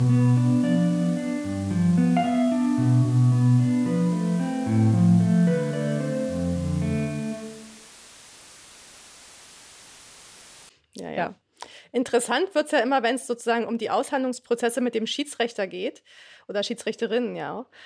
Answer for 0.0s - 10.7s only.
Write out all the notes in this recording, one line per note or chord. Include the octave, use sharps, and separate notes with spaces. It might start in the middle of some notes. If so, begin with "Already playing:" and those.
Already playing: B2 B4
B3
D4
F3 D5
B3
D4
G2
F3
B3
F5
B3 E5
D4
B2
B2
B3
D4
F3 B4
A3
C4
A2
F3
A3
D3 B4
A3 D5
C4 C5
F2
D3
A3